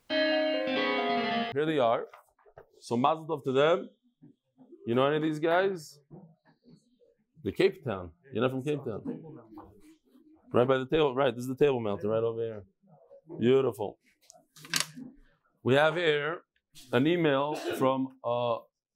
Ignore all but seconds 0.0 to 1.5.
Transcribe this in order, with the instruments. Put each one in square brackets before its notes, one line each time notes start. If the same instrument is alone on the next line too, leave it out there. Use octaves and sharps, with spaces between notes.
[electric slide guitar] C#4 D#4 [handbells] D#5
[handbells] F#5
C5
[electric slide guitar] C4
[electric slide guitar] B3 C#4 [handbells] G#4
[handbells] F5
[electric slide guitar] B3
A#3
[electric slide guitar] A3 [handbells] F5
[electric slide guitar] G#3 A#3